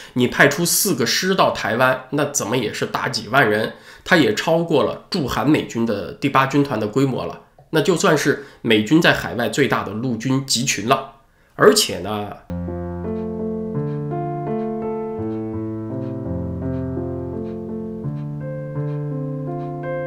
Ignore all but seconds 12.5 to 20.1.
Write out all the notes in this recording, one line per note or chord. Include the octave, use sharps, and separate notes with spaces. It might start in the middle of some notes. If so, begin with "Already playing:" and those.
Already playing: F2
F3
A3
A3
D3
F4
A3
A4
A2
A2
C3
F2
C3
F3
A3
A3
D3
C5
D3
C4
F4
C5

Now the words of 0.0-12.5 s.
你派出四个师到台湾，那怎么也是大几万人，它也超过了驻韩美军的第八军团的规模了，那就算是美军在海外最大的陆军集群了，而且呢。